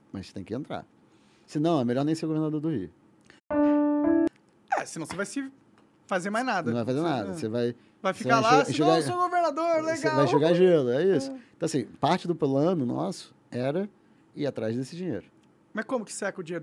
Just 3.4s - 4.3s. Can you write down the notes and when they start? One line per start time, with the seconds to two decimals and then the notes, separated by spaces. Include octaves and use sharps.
3.51 D4
4.04 E4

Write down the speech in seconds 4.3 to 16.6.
É, senão você vai se fazer mais nada. Não vai fazer nada. Você vai. Vai ficar vai lá, enxugar- assim, não, eu sou governador, legal. Você vai jogar gelo, é isso. Então, assim, parte do plano nosso era ir atrás desse dinheiro. Mas como que seca o dinheiro?